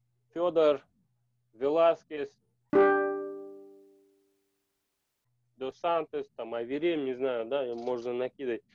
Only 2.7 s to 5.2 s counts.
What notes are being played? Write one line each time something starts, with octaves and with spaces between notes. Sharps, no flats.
D4 G4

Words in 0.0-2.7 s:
Федор, Веласкес,